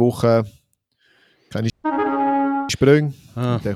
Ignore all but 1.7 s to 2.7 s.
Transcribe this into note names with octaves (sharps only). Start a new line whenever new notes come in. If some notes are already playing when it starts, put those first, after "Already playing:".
D#4
C#4
G#4
C#4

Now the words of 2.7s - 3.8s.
Sprünge, Ah, dann